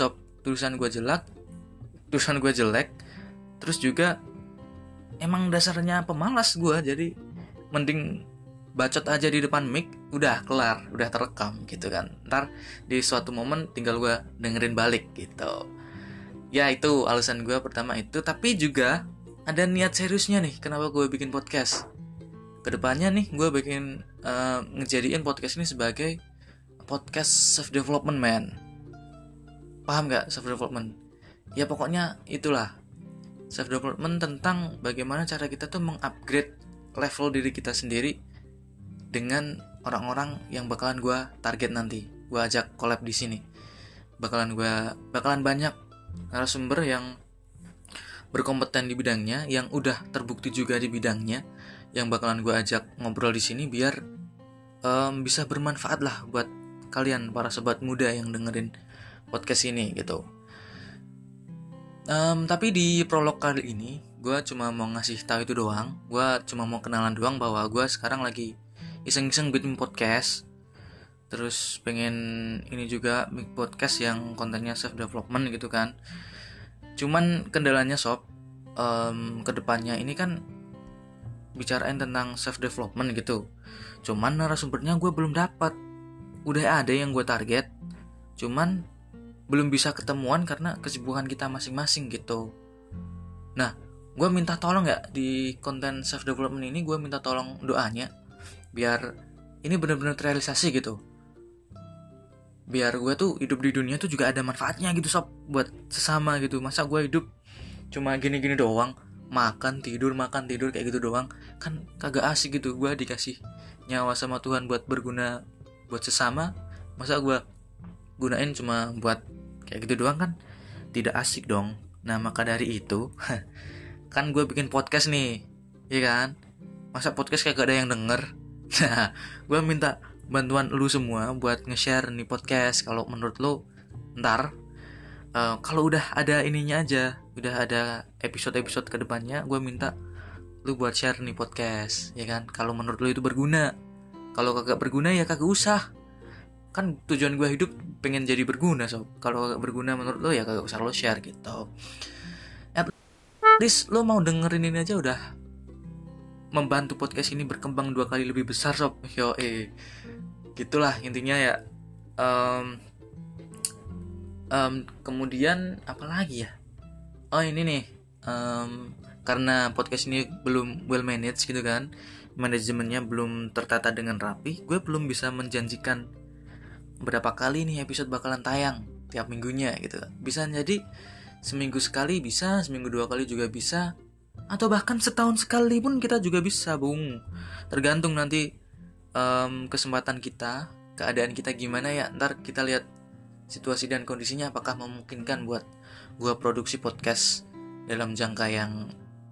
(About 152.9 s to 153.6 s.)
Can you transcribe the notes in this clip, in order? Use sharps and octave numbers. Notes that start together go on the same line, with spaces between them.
A4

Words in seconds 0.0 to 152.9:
sob. Tulisan gue jelek tulisan gue jelek terus juga emang dasarnya pemalas gue jadi mending bacot aja di depan mic udah kelar udah terekam gitu kan. Ntar di suatu momen tinggal gue dengerin balik gitu. Ya itu alasan gue pertama itu. Tapi juga ada niat seriusnya nih kenapa gue bikin podcast? Ke depannya nih gue bikin uh, ngejadiin podcast ini sebagai podcast self development man. Paham gak self development ya pokoknya itulah. Self development tentang bagaimana cara kita tuh mengupgrade level diri kita sendiri dengan orang-orang yang bakalan gue target nanti. Gue ajak collab di sini. Bakalan gue bakalan banyak narasumber yang berkompeten di bidangnya, yang udah terbukti juga di bidangnya, yang bakalan gue ajak ngobrol di sini biar um, bisa bermanfaat lah buat kalian para sobat muda yang dengerin podcast ini gitu. Um, tapi di prolog kali ini, gue cuma mau ngasih tahu itu doang. Gue cuma mau kenalan doang bahwa gue sekarang lagi iseng-iseng bikin podcast. Terus pengen ini juga bikin podcast yang kontennya self development gitu kan cuman kendalanya sob um, ke depannya ini kan bicarain tentang self development gitu. Cuman narasumbernya gue belum dapat udah ada yang gue target. Cuman belum bisa ketemuan karena kesibukan kita masing-masing gitu. Nah gue minta tolong ya di konten self development ini gue minta tolong doanya biar ini benar-benar terrealisasi gitu biar gue tuh hidup di dunia tuh juga ada manfaatnya gitu sob buat sesama gitu. Masa gue hidup cuma gini-gini doang makan tidur makan tidur kayak gitu doang kan kagak asik gitu. Gue dikasih nyawa sama Tuhan buat berguna buat sesama masa gue gunain cuma buat kayak gitu doang kan? Tidak asik dong. Nah maka dari itu kan gue bikin podcast nih ya kan? Masa podcast kayak gak ada yang denger? Nah gue minta bantuan lu semua buat nge-share nih podcast. Kalau menurut lu ntar uh, kalau udah ada ininya aja udah ada episode-episode ke depannya gue minta lu buat share nih podcast ya kan? Kalau menurut lu itu berguna. Kalau kagak berguna ya kagak usah. Kan tujuan gue hidup pengen jadi berguna sob. Kalau kagak berguna menurut lo ya kagak usah lo share gitu. At